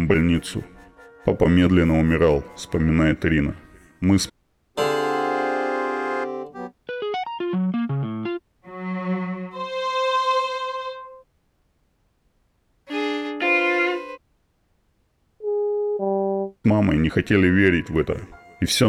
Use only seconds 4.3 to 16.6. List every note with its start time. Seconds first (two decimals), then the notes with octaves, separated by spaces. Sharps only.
4.78 D3 C4 F4 G4 G#4 C5
6.54 F#3 B3 G4
6.89 B4
7.02 G#4
7.14 F#5
7.26 A#5
7.40 F4
7.53 F#3
7.74 A#3
7.89 C#3
8.03 A2
8.25 F4
8.67 F#3
9.56 C5
12.88 D4 G#4
13.42 F4 B4 C5
15.43 G#4
15.99 G3